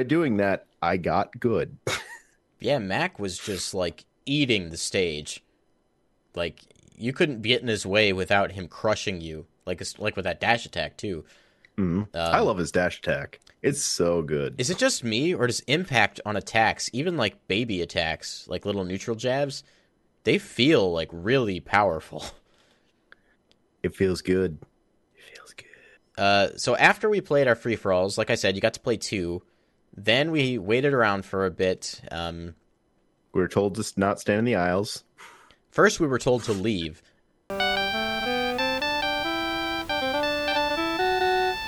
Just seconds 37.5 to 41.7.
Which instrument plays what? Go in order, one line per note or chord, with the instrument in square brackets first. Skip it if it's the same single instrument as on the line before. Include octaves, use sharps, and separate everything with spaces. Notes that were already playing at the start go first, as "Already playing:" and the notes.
Already playing: [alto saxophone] G3
[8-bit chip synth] F#5
G5
[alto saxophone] A3
A3
B3
[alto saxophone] C4 [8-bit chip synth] A5
[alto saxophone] D4 [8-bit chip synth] A5
[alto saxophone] D4 [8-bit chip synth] G5
[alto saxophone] E4
[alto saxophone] D4 [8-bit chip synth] G5
[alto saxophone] C4
D4
[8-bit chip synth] A5
G5
[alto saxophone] D4 [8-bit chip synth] A5
[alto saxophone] D4
E4
F#4
F#4